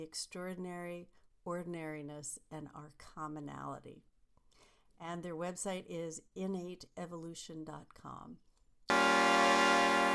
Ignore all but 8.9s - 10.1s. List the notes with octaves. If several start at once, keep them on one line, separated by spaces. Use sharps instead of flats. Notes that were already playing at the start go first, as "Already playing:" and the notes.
Already playing: G3 A#3 C#4 F4
C#5